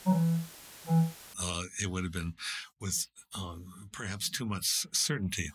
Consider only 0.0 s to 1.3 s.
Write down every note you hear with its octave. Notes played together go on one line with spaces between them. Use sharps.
F#3
E3
E3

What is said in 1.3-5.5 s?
Uh, it would have been with um, perhaps too much certainty.